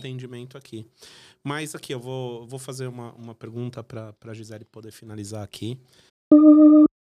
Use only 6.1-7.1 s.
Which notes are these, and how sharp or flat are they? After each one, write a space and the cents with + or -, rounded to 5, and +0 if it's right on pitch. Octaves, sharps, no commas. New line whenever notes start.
D#4 -45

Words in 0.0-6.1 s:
atendimento aqui. Mas aqui eu vou, vou fazer uma, uma pergunta para a Gisele poder finalizar aqui.